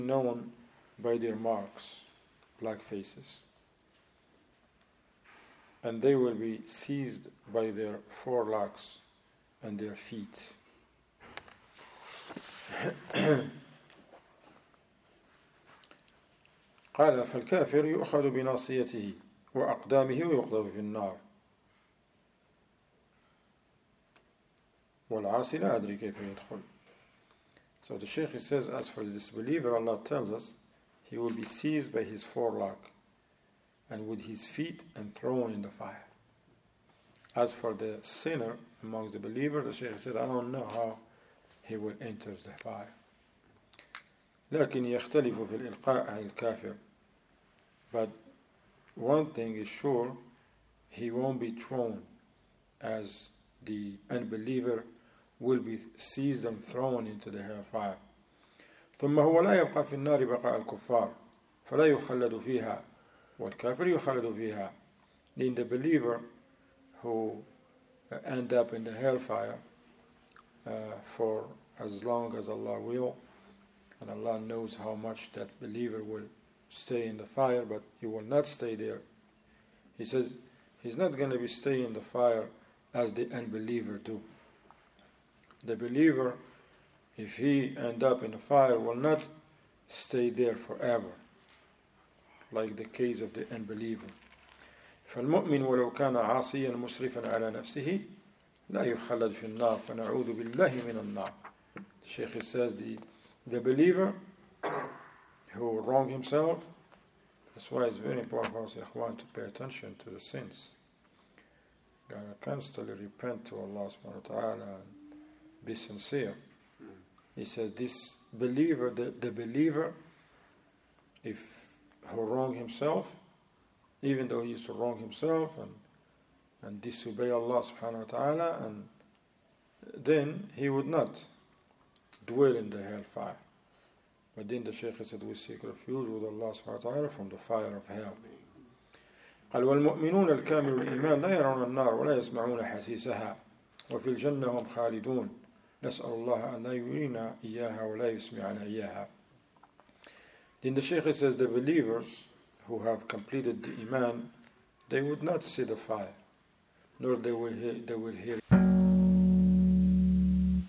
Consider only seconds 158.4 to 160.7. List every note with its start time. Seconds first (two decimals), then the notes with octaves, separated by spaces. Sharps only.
158.51 D2 F#3 A#3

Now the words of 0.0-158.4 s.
known by their marks, black faces. And they will be seized by their forelocks and their feet. قال فالكافر يؤخذ بناصيته وأقدامه ويقذف في النار والعاصي لا أدري كيف يدخل So the Shaykh says, as for the disbeliever, Allah tells us, he will be seized by his forelock and with his feet and thrown in the fire. As for the sinner amongst the believers, the Shaykh said, I don't know how he will enter the fire. لكن يختلف في الإلقاء عن الكافر but one thing is sure he won't be thrown as the unbeliever will be seized and thrown into the hellfire ثم هو لا يبقى في النار بقاء الكفار فلا يخلد فيها والكافر يخلد فيها then the believer who end up in the hellfire uh, for as long as Allah will. And Allah knows how much that believer will stay in the fire, but he will not stay there. He says he's not going to be staying in the fire as the unbeliever do. The believer, if he end up in the fire, will not stay there forever, like the case of the unbeliever. فالمؤمن ولو كان عاصيا مسرفا على نفسه لا يخلد في النار فنعوذ بالله من النار. The Shaykh says the, the believer who wrong himself, that's why it's very important for us to pay attention to the sins. Gotta constantly repent to Allah subhanahu wa ta'ala and be sincere. He says this believer, the, the believer, if he wrong himself, even though he used to wrong himself and and disobey Allah subhanahu wa ta'ala and then he would not dwell in the hellfire. But then the Shaykh said we seek refuge with Allah subhanahu wa ta'ala from the fire of hell. قال والمؤمنون الكامل الإيمان لا يرون النار ولا يسمعون حسيسها وفي الجنة هم خالدون نسأل الله أن لا يرينا إياها ولا يسمعنا إياها Then the Shaykh says the believers who have completed the Iman, they would not see the fire, nor they will hear, they will hear